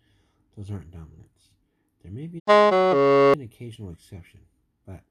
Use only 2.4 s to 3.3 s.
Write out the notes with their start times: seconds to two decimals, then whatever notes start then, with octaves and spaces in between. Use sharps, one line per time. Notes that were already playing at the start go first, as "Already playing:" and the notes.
2.49 G#3
2.71 F#3
2.94 C#3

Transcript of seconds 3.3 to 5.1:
an occasional exception, but